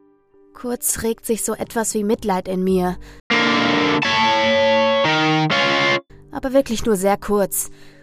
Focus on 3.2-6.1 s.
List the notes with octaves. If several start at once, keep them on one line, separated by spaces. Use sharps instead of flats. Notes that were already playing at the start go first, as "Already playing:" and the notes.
D3 A#3
C#5 A5
D#3
C#4 F4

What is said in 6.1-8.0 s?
aber wirklich nur sehr kurz.